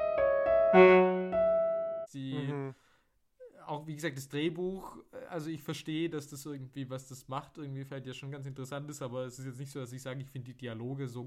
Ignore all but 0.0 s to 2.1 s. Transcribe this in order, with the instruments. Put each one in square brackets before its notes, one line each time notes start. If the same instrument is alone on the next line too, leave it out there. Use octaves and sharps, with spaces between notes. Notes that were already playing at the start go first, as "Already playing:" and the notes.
Already playing: [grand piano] D#5 E5
C#5
E5
[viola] F#3 [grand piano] F#5
[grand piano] E5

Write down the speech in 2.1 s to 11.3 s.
Die, Mhm. auch wie gesagt, das Drehbuch, also ich verstehe, dass das irgendwie, was das macht, irgendwie vielleicht ja schon ganz interessant ist, aber es ist jetzt nicht so, dass ich sage, ich finde die Dialoge so